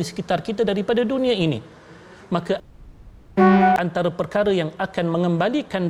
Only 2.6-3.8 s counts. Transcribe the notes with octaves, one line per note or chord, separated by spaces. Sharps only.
G3 F#4
F#5